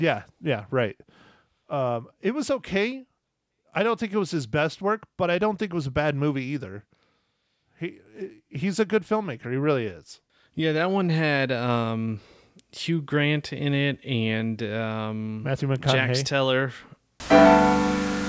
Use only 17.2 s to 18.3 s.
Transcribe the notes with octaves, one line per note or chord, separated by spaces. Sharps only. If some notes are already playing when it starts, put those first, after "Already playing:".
D2 D3 G3 B3 D4 E5 G5
F#5 A5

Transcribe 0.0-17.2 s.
yeah, yeah, right. Um it was okay. I don't think it was his best work, but I don't think it was a bad movie either. He he's a good filmmaker. He really is. Yeah, that one had um, Hugh Grant in it and um, Matthew McConaughey. Jax Teller.